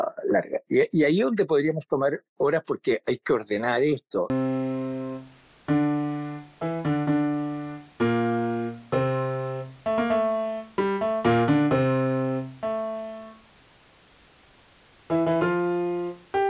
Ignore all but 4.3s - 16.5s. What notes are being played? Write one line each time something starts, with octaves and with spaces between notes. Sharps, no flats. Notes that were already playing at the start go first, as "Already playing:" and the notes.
Already playing: C3 C4
D3 D4
E3 E4
D3 D4
D3 D4
A#2 A#3
C3 C4
A3
A#3
A3
G3
A3
A#2 A#3
D3 D4
C3 C4
A3
E3 E4
E3 E4
F3 F4
G4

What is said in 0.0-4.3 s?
larga. Y, y, ahí es donde podríamos tomar horas porque hay que ordenar esto.